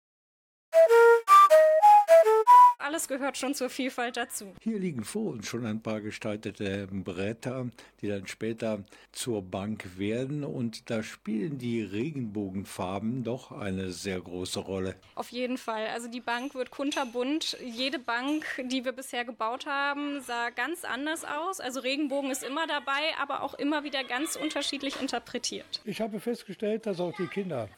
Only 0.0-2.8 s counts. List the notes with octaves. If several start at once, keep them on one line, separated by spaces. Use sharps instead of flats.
E5
A#4
D6
D#5
G#5
E5
A4
B5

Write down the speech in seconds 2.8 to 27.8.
alles gehört schon zur Vielfalt dazu. Hier liegen vor uns schon ein paar gestaltete Bretter, die dann später zur Bank werden und da spielen die Regenbogenfarben doch eine sehr große Rolle. Auf jeden Fall. Also die Bank wird kunterbunt. Jede Bank, die wir bisher gebaut haben, sah ganz anders aus. Also Regenbogen ist immer dabei, aber auch immer wieder ganz unterschiedlich interpretiert. Ich habe festgestellt, dass auch die Kinder